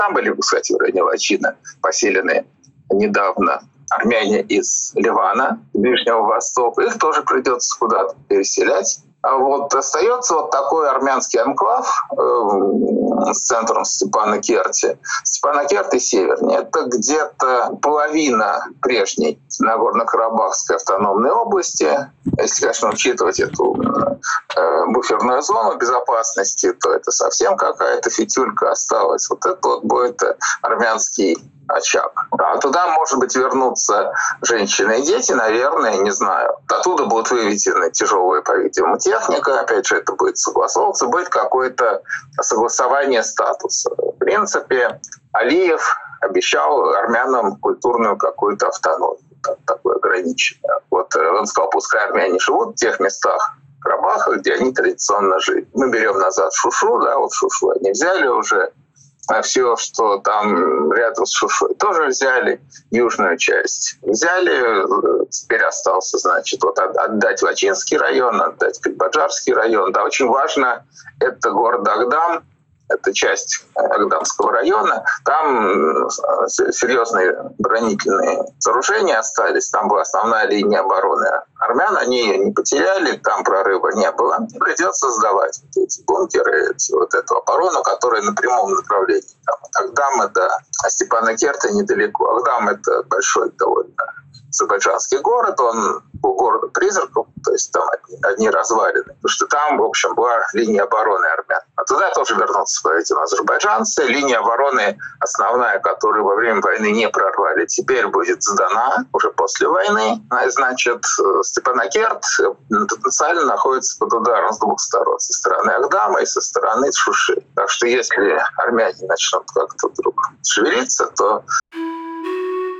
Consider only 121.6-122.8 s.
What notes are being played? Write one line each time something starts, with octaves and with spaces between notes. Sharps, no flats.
E4
F#4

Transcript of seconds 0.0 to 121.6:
Там были, кстати, в Лачина поселены недавно армяне из Ливана, Ближнего Востока. Их тоже придется куда-то переселять. А вот остается вот такой армянский анклав э, с центром Степана Керти. Степана Керти севернее. Это где-то половина прежней Нагорно-Карабахской автономной области. Если, конечно, учитывать эту э, буферную зону безопасности, то это совсем какая-то фитюлька осталась. Вот это вот будет армянский очаг. А туда, может быть, вернутся женщины и дети, наверное, не знаю. Оттуда будут выведены тяжелые, по-видимому, техника. Опять же, это будет согласовываться, будет какое-то согласование статуса. В принципе, Алиев обещал армянам культурную какую-то автономию такое ограниченное. Вот э, он сказал, пускай армяне живут в тех местах, Карабаха, где они традиционно жили. Мы берем назад Шушу, да, вот Шушу они взяли уже, а все, что там рядом с Шушой, тоже взяли южную часть. Взяли, теперь остался, значит, вот отдать Лачинский район, отдать Кальбаджарский район. Да, очень важно, это город Агдам, это часть Агдамского района, там серьезные бронительные сооружения остались, там была основная линия обороны армян, они ее не потеряли, там прорыва не было. Придется сдавать вот эти бункеры, вот эту оборону, которая на прямом направлении. Там, от Агдама до Степана Керта недалеко. Агдам— это большой довольно азербайджанский город, он был городом призраков, то есть там одни, одни развалины. Потому что там, в общем, была линия обороны армян. А туда тоже вернутся, по-видимому, азербайджанцы. Линия обороны основная, которую во время войны не прорвали, теперь будет сдана уже после войны. А, значит, Степанакерт потенциально находится под ударом с двух сторон. Со стороны Агдама и со стороны Шуши. Так что если армяне начнут как-то вдруг шевелиться, то